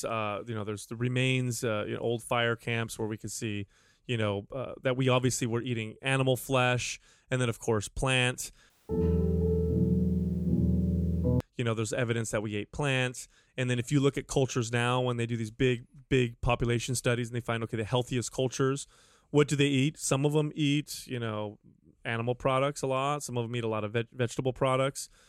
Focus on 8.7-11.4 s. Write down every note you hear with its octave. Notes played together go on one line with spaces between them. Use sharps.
E1 E2 B2 F#3 A4
G4
A4
E1 E2 B2 F#3
E1 E2 B2 F#3
B2 B4